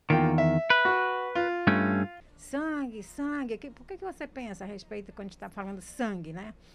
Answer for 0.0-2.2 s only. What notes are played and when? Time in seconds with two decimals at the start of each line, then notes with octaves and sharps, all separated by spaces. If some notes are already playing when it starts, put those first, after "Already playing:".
0.10 E2 D#3 A#3 F4 G5
0.38 E5
0.70 B4
0.85 F#4
1.35 F4
1.67 G2 A3 C#4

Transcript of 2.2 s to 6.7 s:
sangue, sangue, que, por que, que você pensa a respeito quando a gente está falando sangue, né?